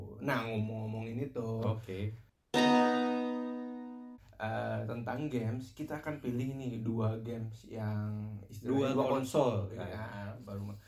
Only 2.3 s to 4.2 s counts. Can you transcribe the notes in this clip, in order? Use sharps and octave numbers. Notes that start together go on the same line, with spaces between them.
B3 D#4 D#5 A#5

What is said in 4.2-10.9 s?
eh, tentang games, kita akan pilih nih dua games yang istilahnya Dua konsol. Ya, baru